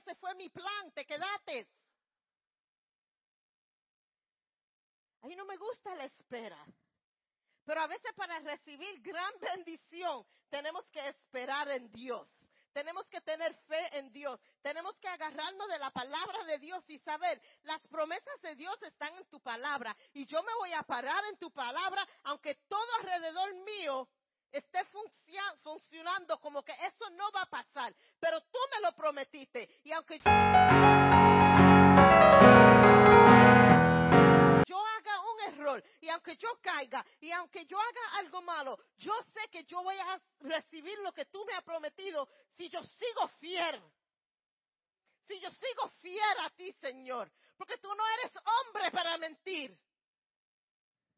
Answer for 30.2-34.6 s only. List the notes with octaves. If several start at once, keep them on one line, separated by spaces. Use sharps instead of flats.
F#1 G#5
F#5
F#2 C#3 F#3
G#5
F#1 A#5
G#5
F#2 C#3 F#3
G#5
C#2 C#5
E5
D#5
C#5
B2 G#3 B3 B4
A#4
C#2 G#4
G#4
A#4
B2 G#3 B3
B4
E2
C#3 F#3 A#3